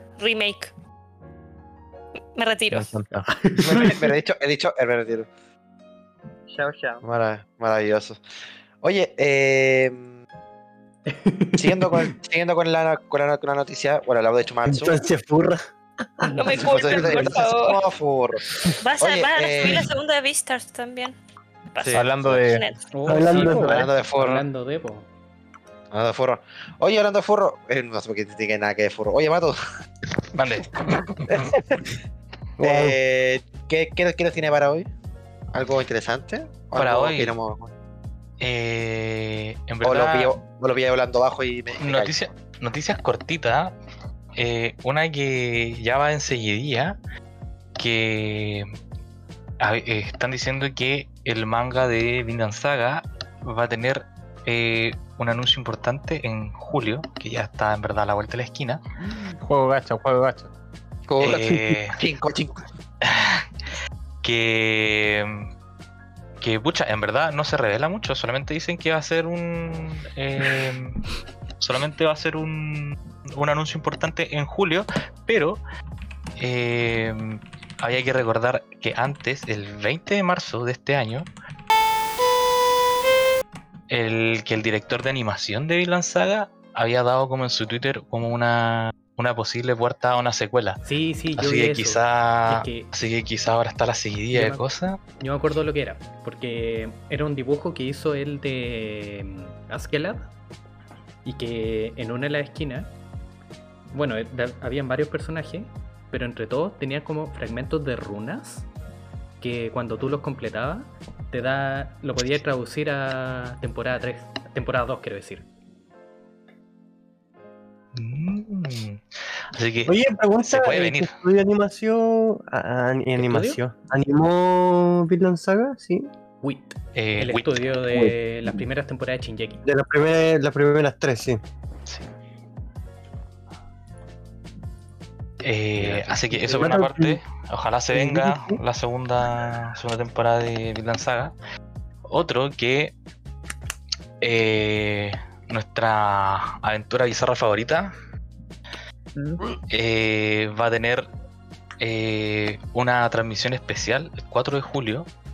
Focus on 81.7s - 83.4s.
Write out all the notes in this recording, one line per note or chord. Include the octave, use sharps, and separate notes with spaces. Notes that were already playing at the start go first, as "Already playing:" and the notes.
Already playing: A4
B4
C5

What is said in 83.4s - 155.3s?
el que el director de animación de Vinland Saga había dado como en su Twitter como una una posible puerta a una secuela. Sí, sí, yo Así vi que eso. quizá Es que- así que quizá ahora está la seguidilla de me- cosas. Yo me acuerdo lo que era, porque era un dibujo que hizo él de mm, Askeladd y que en una de las esquinas, bueno, eh, habían varios personajes, pero entre todos tenían como fragmentos de runas que cuando tú los completabas te da, lo podías traducir a temporada 3, temporada 2 quiero decir. Mm. Así que Oye, pregunta. Se puede ¿eh, venir. ¿qué estudio de animación? Ah, ani- animación. ¿Animó Vinland Saga? Sí. WIT, eh, el Wit, estudio de las primeras temporadas de Shinjeki. De las primeras, las primeras tres, sí. sí. Eh, así que eso por una parte. Ojalá se venga la segunda, segunda temporada de Vinland Saga. Otro que eh, nuestra aventura bizarra favorita eh, va a tener eh, una transmisión especial el 4 de julio